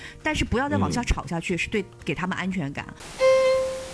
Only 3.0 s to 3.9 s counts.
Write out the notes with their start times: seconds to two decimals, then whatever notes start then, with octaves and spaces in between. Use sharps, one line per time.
3.20 C5